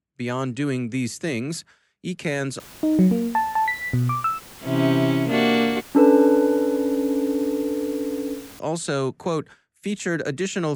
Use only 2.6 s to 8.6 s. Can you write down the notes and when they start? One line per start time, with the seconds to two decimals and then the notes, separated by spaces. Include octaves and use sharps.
2.83 D#4
2.99 F#3
3.11 A#3
3.35 A5
3.55 A5
3.68 B6
3.93 B2
4.09 D6
4.24 E6
4.63 C3 E3 C#4
5.28 A#3 D4 F#4
5.95 C#4 D4 A4 B4